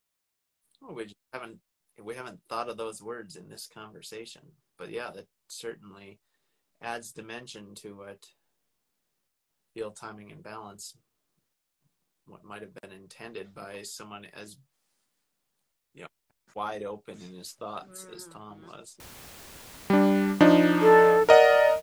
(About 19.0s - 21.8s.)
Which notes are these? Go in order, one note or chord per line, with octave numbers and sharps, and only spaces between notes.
G3 D4
F3 D4 D#4
A4
A#4 D5 D#5 F#5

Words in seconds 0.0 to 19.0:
Well, we haven't we haven't thought of those words in this conversation, but yeah, that certainly adds dimension to what field timing and balance what might have been intended by someone as you know wide open in his thoughts mm-hmm. as Tom was.